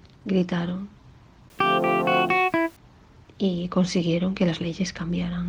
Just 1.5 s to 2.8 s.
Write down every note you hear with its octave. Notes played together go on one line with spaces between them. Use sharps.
D3 F3 A3 C4 F4 G4
G4
F#4
F#4
E4